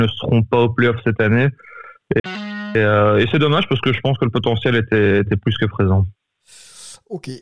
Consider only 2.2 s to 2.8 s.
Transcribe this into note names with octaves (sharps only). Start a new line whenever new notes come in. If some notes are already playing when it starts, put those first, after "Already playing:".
F#3
G#3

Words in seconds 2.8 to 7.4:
euh, c'est dommage parce que je pense que le potentiel était, plus que présent. Ok,